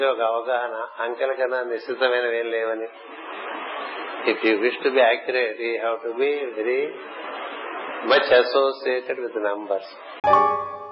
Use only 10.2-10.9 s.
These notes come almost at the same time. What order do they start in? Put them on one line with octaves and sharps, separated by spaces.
G#5 D5 G4 C#6 G#4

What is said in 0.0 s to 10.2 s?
ఒక అవగాహన అంకెల కన్నా నిశ్చితమైనవి ఏం లేవని if you wish to be accurate you have to be very much associated with numbers